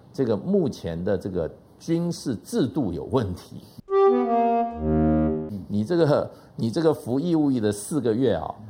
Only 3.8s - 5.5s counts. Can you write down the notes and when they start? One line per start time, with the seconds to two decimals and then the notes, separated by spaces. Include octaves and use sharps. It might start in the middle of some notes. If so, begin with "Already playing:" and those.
3.91 G4
4.09 B3
4.23 A#3
4.73 D#2